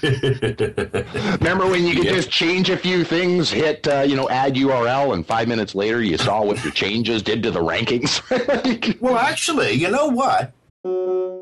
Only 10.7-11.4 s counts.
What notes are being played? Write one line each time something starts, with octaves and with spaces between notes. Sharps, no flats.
F#3
F#3